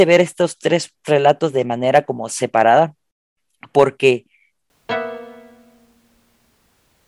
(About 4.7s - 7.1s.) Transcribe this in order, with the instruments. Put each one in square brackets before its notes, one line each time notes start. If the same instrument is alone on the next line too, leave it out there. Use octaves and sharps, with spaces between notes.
[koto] A#3 B3 E5 F#5